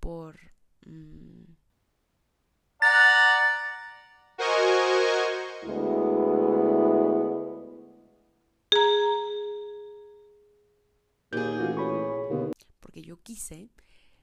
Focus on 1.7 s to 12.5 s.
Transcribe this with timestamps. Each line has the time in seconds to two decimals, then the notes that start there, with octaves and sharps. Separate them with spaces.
2.82 D5 F#5 A#5 A6
4.38 F#4 A#4 C5 D#5 G#5 C#6
5.64 D2 G#3 B3 E4
8.72 G#4 A#5
11.33 D#2 A#2 G#4 G6
11.59 A1 F4 F#4
11.77 C#5 B5 C#6
12.30 D#2 B2 D3 B3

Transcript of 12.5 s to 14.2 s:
porque yo quise.